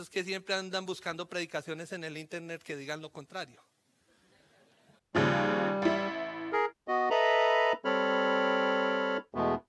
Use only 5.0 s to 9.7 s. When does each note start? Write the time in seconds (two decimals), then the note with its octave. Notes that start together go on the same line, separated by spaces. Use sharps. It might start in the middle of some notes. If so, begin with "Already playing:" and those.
5.15 D#2 C#3 F3 G3
5.82 A1 E4
6.52 G#4 A#4
6.88 B3 F#4 D#5
7.10 A4 B4 D#5 E5 A#5 B5
7.85 G3 C4 A4 C#5 B5 F6
9.35 E2 B2 G#3 A3 B3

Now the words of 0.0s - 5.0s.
es que siempre andan buscando predicaciones en el internet que digan lo contrario.